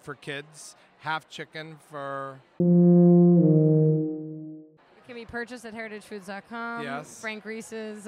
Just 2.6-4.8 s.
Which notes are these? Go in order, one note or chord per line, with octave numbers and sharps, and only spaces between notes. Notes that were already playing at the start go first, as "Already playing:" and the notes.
Already playing: F3
D#3